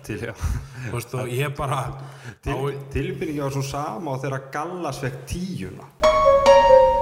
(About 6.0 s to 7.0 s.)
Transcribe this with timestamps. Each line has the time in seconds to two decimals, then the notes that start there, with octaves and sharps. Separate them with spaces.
6.02 D#5 C#6
6.25 C#5
6.46 C#5 A#5
6.68 C5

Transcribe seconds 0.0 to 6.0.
Til já. Þú veist, og ég bara Til, á, tilfinningi var svo sama og þegar Gallas fekk tíuna.